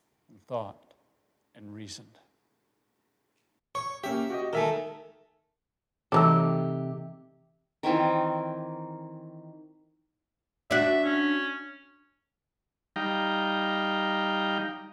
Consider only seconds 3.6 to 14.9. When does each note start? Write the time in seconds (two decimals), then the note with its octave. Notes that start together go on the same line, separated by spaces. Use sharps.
3.75 C#5 C#6
4.04 A#3 C#4 G4 E5
4.30 F#4 G4 D#5
4.53 D#3 A3 A#4 E5 G#5
6.12 C3 E3 A3 D#4 G4 A4 D6 E6
7.83 D#3 E3 C4 F4
10.71 D4 F#4 E5
11.04 C#4
12.96 G3 D#4 F5 G5 A#5